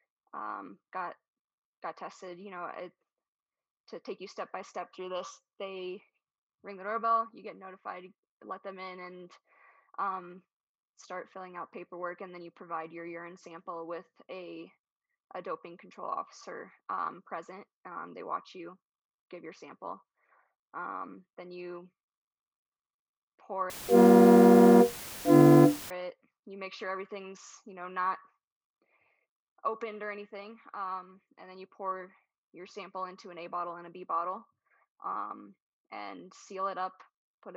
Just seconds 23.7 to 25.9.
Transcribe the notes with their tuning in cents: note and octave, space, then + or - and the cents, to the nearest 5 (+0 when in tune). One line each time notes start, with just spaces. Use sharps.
G3 -35 A#3 +40 F4 +0
D3 +0 B3 +25 F4 -40